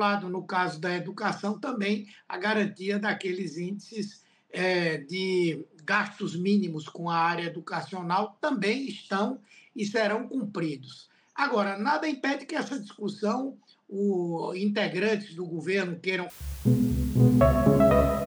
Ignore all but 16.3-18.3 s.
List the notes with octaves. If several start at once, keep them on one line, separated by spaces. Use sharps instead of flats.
C#2
B2 G#3 B3
C#2
B2 G#3 B3
C#2 C#5 E5
C#3 G#3 C#4
E5
C#2 B4 D#5